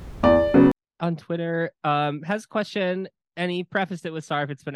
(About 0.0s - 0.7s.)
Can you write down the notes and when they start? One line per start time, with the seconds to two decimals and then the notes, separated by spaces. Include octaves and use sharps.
0.23 E2 D5
0.54 C#3 F#3 B3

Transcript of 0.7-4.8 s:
on twitter um has a question and he prefaced it with sorry if it's been